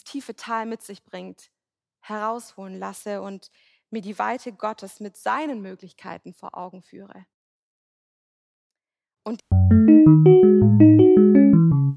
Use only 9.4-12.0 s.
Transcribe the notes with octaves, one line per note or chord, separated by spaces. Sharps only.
F#2
A3
D#4
D#3
F#4
G#3
A2
D#4
F#4
G#3
C#4
E3
C#3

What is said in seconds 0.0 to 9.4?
tiefe Tal mit sich bringt, herausholen lasse und mir die Weite Gottes mit seinen Möglichkeiten vor Augen führe. Und